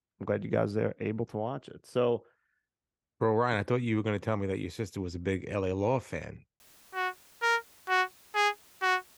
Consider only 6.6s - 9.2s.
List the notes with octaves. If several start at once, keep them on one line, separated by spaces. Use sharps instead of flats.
F#4
A#4
F#4
G#4
F#4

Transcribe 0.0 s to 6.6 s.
I'm glad you guys are able to watch it. So Bro, Ryan, I thought you were going to tell me that your sister was a big LA Law fan